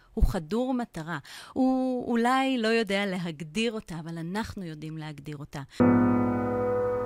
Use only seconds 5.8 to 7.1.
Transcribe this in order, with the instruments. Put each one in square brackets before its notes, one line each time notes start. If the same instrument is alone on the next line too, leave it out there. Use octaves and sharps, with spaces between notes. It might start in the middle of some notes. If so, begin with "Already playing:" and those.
Already playing: [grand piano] A#1 G#2 F3 [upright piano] B3